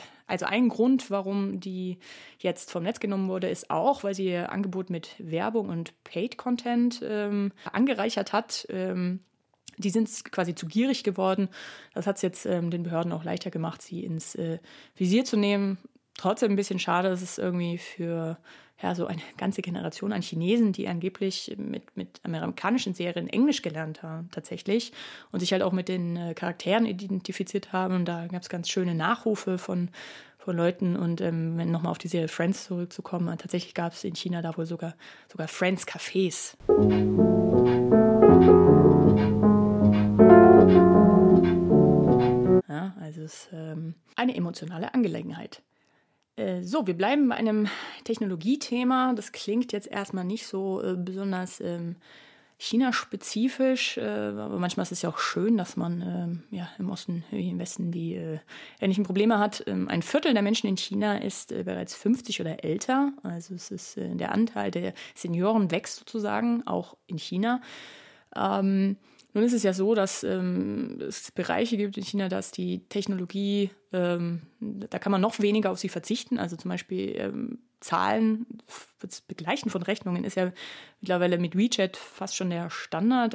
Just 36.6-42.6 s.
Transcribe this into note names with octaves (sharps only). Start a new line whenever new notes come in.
G#4
G#2 F#4
F3 A3
B2
A3
G#4
F2 F#4
G#4
D3 F#3 A3 G#4
F#4
G#4
G#2 A4
G#3
G#2
F#3 A3
F4
F#4
F#2 G#4
F4
F3 G#3 F4
F#4
F2 F4
D3 F#3 A3
B2 F#4
F#3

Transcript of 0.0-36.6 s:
also ein Grund, warum die jetzt vom Netz genommen wurde, ist auch, weil sie ihr Angebot mit Werbung und Paid-Content ähm, angereichert hat. Ähm, die sind quasi zu gierig geworden. Das hat es jetzt ähm, den Behörden auch leichter gemacht, sie ins äh, Visier zu nehmen trotzdem ein bisschen schade, dass es irgendwie für ja, so eine ganze Generation an Chinesen, die angeblich mit, mit amerikanischen Serien Englisch gelernt haben, tatsächlich, und sich halt auch mit den äh, Charakteren identifiziert haben. Und da gab es ganz schöne Nachrufe von, von Leuten. Und ähm, wenn nochmal auf die Serie Friends zurückzukommen, tatsächlich gab es in China da wohl sogar, sogar Friends-Cafés.